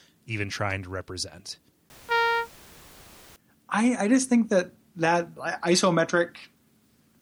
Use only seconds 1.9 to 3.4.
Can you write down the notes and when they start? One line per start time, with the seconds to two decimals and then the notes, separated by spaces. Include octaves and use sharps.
2.10 A#4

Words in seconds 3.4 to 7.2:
I I just think that that isometric